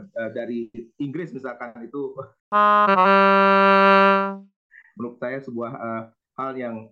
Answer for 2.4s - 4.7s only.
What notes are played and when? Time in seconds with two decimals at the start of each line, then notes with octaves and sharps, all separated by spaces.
2.53 G#3
2.87 G3
2.96 F#3
3.05 G3